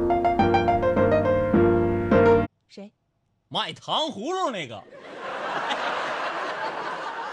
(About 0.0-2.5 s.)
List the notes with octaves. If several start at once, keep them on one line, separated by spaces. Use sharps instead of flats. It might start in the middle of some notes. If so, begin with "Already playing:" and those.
Already playing: F2 F3 A#3
F5
F5
G2 F3 A#3 G5
G5
F5
C5
G2 D#3 A#3 C5
D#5
C5
G2 F3 A#3
G2 D#3 A#3 C5
A#4